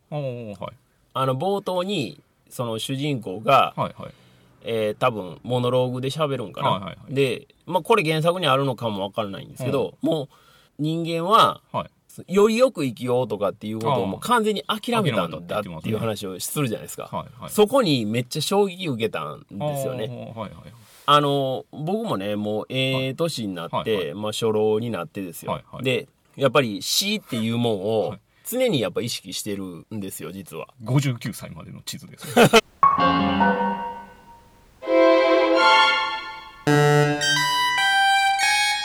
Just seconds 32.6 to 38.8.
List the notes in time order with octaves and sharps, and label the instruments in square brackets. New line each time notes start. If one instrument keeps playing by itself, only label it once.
[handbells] C#6
[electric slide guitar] F2 F5 [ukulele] C#4 C5
[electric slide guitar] G3
[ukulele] B4 A#5
[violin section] E4 F#4 G#4 C5
A5 C6 C#6 F6
[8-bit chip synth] D3
G6 A#6
B5
G5
G#5 A#6 C#7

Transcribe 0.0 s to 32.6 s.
はい。あの、冒頭に、その主人公が、はいはい。えー、多分、モノローグで喋るんかな。はいはいはいで、まあ、これ原作にあるのかもわからないんですけど、もう、人間は、はい。よりよく生きようとかっていうことをもう完全に諦めたんだっていう話をするじゃないですか。はいはい。そこにめっちゃ衝撃を受けたんですよね。はいはい。あの、僕もね、もうええ年になって、はいはいまあ初老になってですよ。はいはいで、やっぱり死っていうもんをはい常にやっぱ意識してるんですよ、実は。59歳までの地図です。